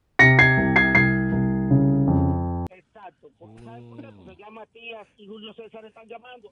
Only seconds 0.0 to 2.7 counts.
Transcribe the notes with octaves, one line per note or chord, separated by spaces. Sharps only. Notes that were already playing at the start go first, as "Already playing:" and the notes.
C3 A#6 C#7
G#6 C7
C2
G#6 C7
C2 G#6 C7
C2
C#3
F2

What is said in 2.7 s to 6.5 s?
Exacto. Porque, ¿Sabes por qué? Porque ya Matías y Julio César están llamando.